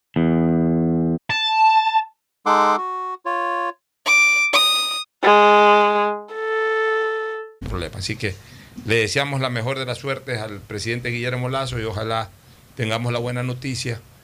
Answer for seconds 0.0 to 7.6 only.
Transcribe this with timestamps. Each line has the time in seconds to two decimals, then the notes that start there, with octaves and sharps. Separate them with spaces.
0.16 E2
1.30 A5
2.46 G#3 D#4 A4 F#5 C6 D6
2.78 F#4
3.26 F4 C#5
4.06 D6
4.53 D#6
5.24 G#3
6.34 A4